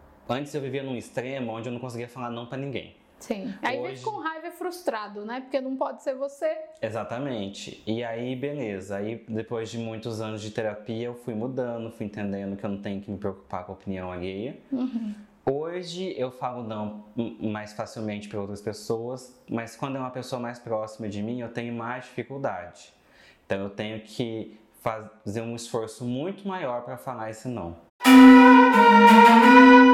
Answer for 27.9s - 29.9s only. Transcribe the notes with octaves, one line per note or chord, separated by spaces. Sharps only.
C4 B4
G#3 A#4
A3
A#3
C4 B4